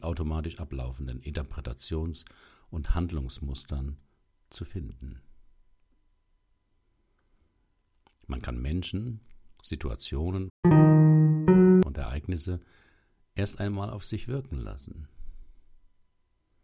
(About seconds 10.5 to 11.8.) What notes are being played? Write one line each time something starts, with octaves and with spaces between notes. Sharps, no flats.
F3
D#3
F#3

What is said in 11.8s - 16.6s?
und Ereignisse erst einmal auf sich wirken lassen.